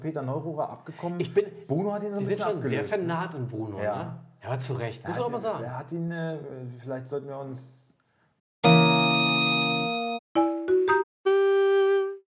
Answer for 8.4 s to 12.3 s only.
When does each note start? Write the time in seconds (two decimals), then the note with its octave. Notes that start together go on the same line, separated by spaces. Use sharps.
8.64 C#3 E3 A#3 G#5 D#6
10.35 E4 D5 G#5
10.68 F#4
10.88 G4 A#5 D#6 G6
11.26 G4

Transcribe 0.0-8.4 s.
Peter Neururer abgekommen. Ich bin- Bruno hat ihn so ein Die sind bisschen schon sehr abgelöst. ne? vernarrt in Bruno, Ja. ne? Ja, aber zu Recht, muss man auch mal sagen. Er hat ihn, äh, vielleicht sollten wir uns